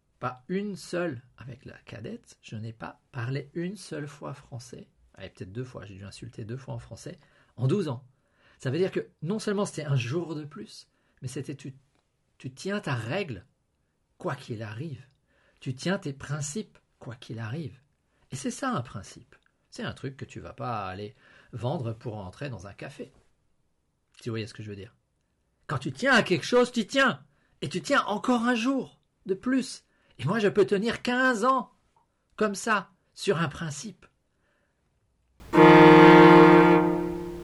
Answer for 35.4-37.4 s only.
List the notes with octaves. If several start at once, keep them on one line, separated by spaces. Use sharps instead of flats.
D#3 F3